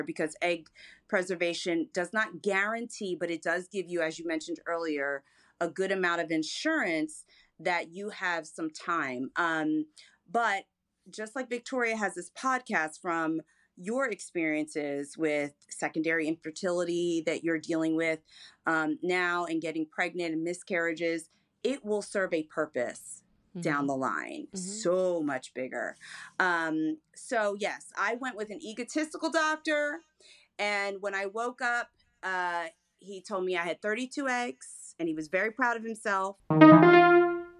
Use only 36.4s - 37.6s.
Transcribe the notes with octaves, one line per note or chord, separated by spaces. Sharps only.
D#3
D#4
E3
F4
F4